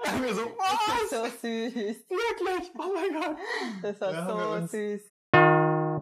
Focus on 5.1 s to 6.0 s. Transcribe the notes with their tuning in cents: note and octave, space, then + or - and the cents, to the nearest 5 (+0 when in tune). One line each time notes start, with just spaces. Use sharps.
D#3 +5 F4 +40